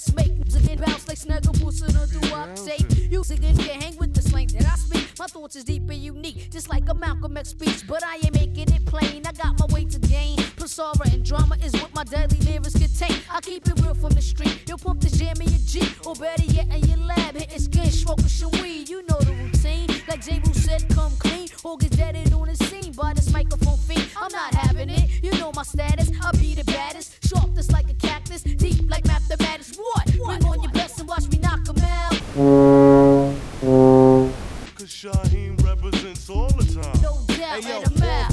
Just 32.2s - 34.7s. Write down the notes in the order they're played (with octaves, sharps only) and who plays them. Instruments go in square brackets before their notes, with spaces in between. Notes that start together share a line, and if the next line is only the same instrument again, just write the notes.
[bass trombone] C#3
C3